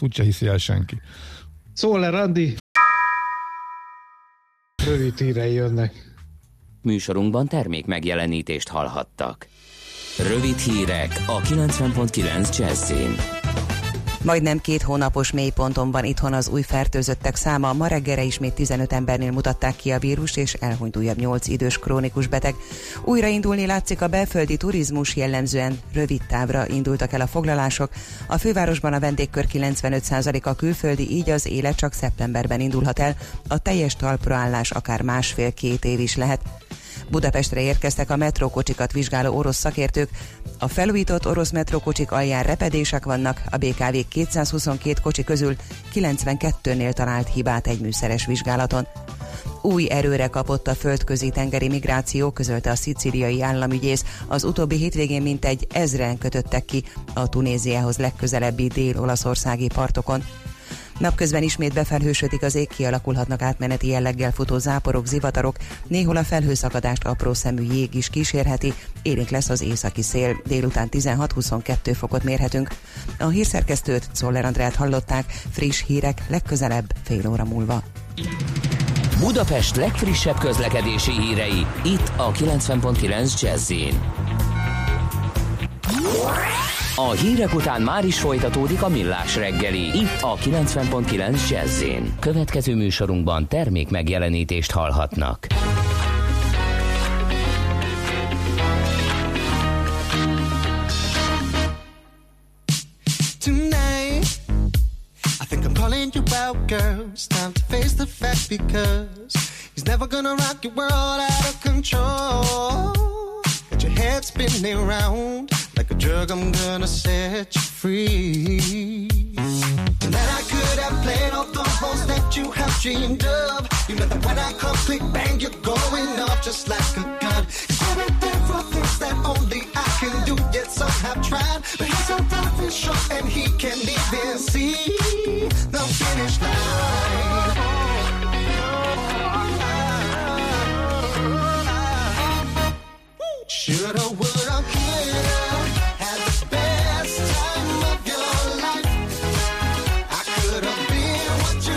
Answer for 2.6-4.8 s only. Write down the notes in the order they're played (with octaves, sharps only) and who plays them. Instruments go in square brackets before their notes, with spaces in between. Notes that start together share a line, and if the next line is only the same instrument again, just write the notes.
[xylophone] B5 D#6 E6 G#6 A#6 D7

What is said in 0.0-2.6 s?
úgyse hiszi el senki. Szóval Randi,